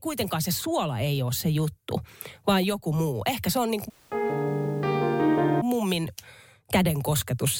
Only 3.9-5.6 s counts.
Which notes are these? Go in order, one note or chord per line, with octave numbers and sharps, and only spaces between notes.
A#3 G#4
D3
G3
D3
A#3 G4
A#3 F4
A#3 D#4
D3 F4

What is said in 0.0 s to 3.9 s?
kuitenkaan, se suola ei ole se juttu, vaan joku muu. Ehkä se on niinku